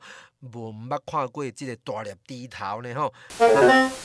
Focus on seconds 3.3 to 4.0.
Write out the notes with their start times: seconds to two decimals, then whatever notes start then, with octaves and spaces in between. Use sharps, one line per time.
3.40 A#3
3.47 A2
3.54 C#3
3.61 B2
3.68 C4